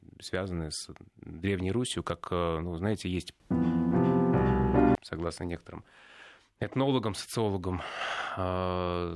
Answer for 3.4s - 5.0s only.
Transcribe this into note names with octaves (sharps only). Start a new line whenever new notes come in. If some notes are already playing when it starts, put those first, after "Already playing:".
F2 E3 B3
C3 F3 B3
C2 B2 B3
B2 G3 D4 F4